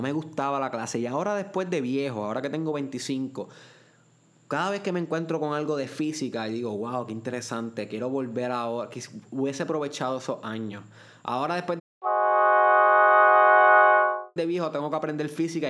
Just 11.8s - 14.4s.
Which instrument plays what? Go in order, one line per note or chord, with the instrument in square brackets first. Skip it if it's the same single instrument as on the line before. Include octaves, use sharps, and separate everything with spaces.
[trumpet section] F#4 G#4 C5 D#5 F#5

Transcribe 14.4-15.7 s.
de viejo tengo que aprender física